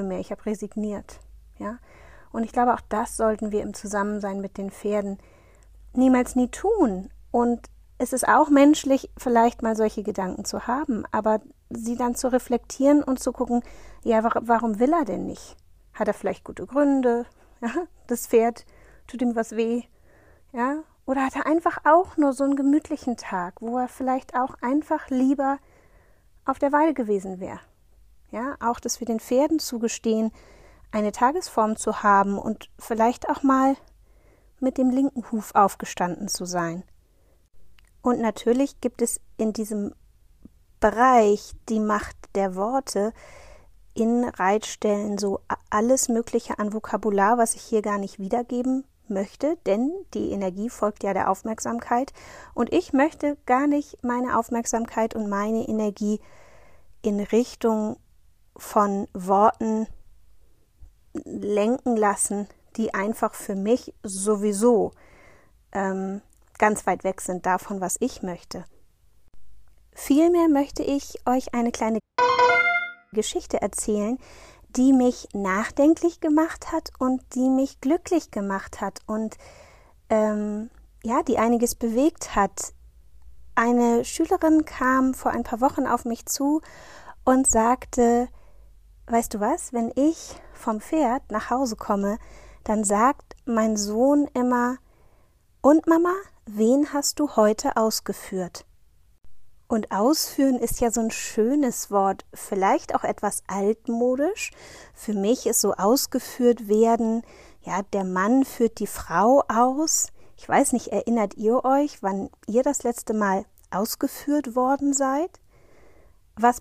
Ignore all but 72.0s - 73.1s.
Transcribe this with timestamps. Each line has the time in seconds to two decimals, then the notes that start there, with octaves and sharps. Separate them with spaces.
72.18 B4
72.29 C6
72.39 B4
72.49 F5